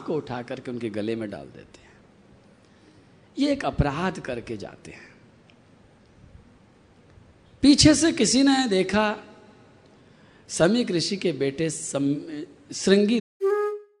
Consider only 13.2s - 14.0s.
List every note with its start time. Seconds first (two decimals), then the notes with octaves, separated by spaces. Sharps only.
13.41 G4
13.50 G#4